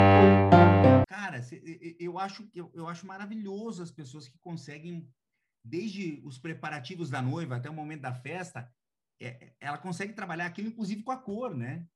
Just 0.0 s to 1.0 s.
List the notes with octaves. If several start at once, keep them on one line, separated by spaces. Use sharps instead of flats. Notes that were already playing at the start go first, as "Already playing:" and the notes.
Already playing: G2
G#4
G3 G4
G2 F3 F4
C3 C4